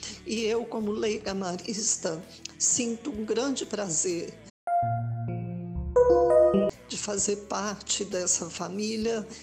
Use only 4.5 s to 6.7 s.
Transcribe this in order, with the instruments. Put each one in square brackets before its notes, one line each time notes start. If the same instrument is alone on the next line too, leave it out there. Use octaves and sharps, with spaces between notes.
[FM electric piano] F5
A#2
F3
C#2
B4
F4
D#5
G3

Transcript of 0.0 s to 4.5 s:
E eu, como leiga marista, sinto um grande prazer